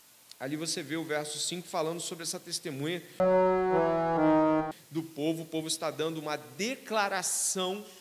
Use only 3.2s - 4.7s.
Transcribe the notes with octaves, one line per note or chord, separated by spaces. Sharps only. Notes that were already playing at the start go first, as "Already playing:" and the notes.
Already playing: F#3
E3
D#3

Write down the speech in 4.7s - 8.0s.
do povo. O povo está dando uma declaração